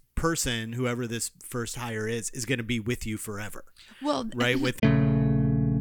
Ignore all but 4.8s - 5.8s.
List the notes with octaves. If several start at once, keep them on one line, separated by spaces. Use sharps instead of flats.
A#1 C#3 A3